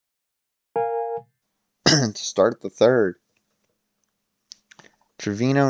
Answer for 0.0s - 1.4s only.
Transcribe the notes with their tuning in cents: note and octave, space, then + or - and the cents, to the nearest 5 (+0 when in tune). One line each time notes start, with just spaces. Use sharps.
A#4 -10 F5 -5 G#5 -20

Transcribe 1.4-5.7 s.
to start the third. Trevino,